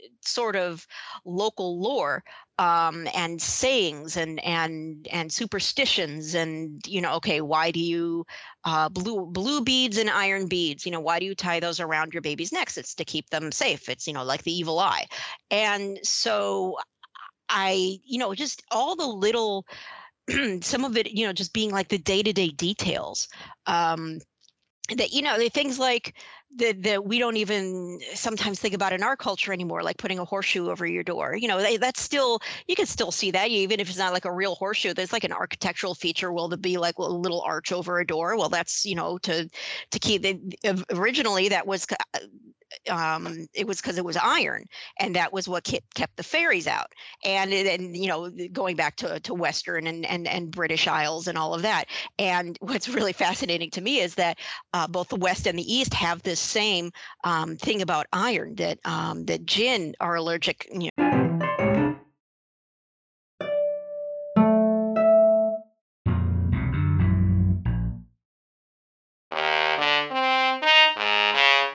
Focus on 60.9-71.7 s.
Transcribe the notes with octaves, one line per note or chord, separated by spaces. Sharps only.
D4 F4 G5 G#5
A2 C3 F3 B3 C4 G4
E3
D5 C6
C2 A2 G3 G#3 C#5
C2 C#3 D4
D5
A3
E5
F2 A#2 C#3 A#3
E1 C2 A#2
F#2 D3
A#1 F#2 E3
A#1
D#2
D3
C4
D#4
G#2
C#3